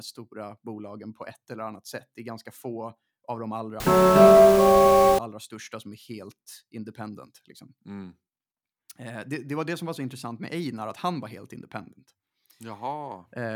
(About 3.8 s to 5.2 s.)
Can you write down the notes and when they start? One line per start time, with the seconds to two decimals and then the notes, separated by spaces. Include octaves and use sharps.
3.86 F#3 A3
4.15 G3 E5
4.58 C#5 G5